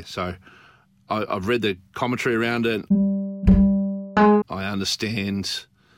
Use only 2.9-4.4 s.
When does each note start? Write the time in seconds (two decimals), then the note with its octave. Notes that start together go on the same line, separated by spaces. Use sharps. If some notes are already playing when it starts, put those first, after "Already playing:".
Already playing: G3
3.47 G3
4.17 G#3